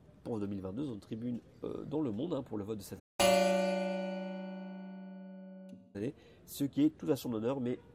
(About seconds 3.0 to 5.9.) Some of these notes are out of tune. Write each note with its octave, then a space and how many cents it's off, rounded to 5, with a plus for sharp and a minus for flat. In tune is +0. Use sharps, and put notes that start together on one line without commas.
F#3 +35 D4 +5 F4 +0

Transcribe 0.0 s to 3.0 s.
pour 2022 dans une tribune euh, dans le monde hein, pour le vote de cette